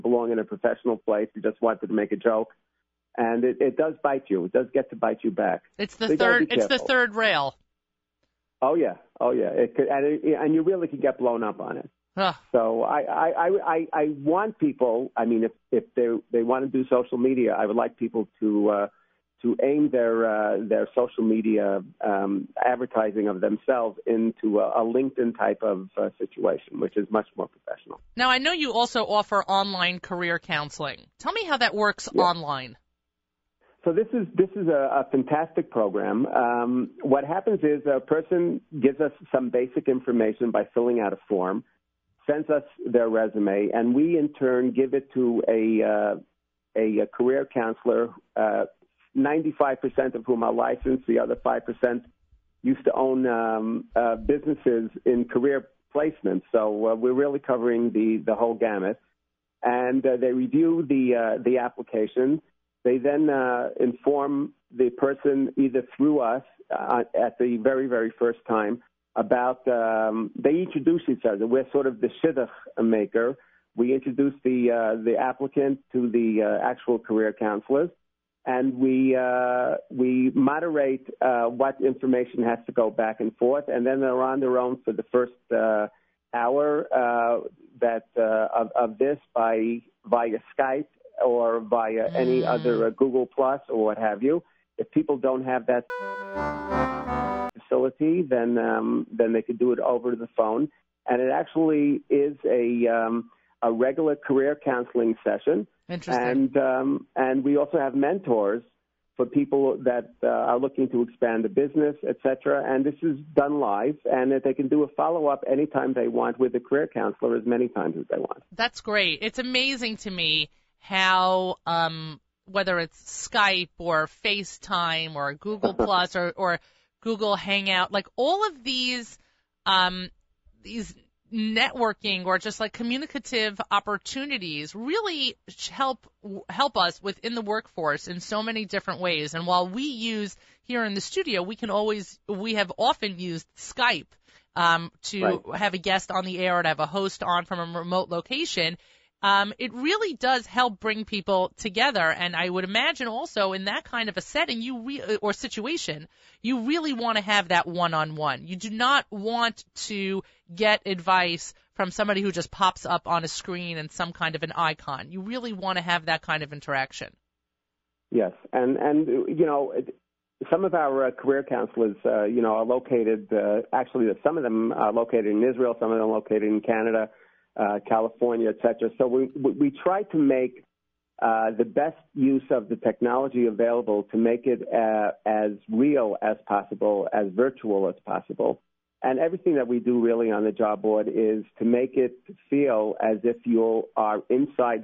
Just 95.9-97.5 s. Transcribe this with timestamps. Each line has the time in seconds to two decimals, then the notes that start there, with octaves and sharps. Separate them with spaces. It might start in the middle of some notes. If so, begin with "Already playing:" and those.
Already playing: B4
96.00 G3
96.18 G3
96.35 D2 D4
96.53 G3
96.70 D2 C4
96.88 D2
97.05 D2 B3
97.23 G3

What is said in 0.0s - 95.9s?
belong in a professional place. You just wanted to make a joke, and it, it does bite you. It does get to bite you back. It's the so third. It's the third rail. Oh yeah, oh yeah. It could, and, it, and you really could get blown up on it. Huh. So I, I, I, I want people. I mean, if if they they want to do social media, I would like people to uh, to aim their uh, their social media um, advertising of themselves into a, a LinkedIn type of uh, situation, which is much more professional. Now, I know you also offer online career counseling. Tell me how that works yeah. online. So this is this is a, a fantastic program. Um, what happens is a person gives us some basic information by filling out a form sends us their resume, and we in turn give it to a uh, a, a, career counselor. Uh, 95% of whom are licensed. The other 5% used to own um, uh, businesses in career placement. So uh, we're really covering the the whole gamut. And uh, they review the uh, the application. They then uh, inform the person either through us at the very very first time about um, they introduce each other. We're sort of the shidduch maker. We introduce the uh, the applicant to the uh, actual career counselors, and we uh, we moderate uh, what information has to go back and forth, and then they're on their own for the first uh, hour uh, that uh, of, of this by via Skype or via mm. any other uh, Google Plus or what have you. If people don't have that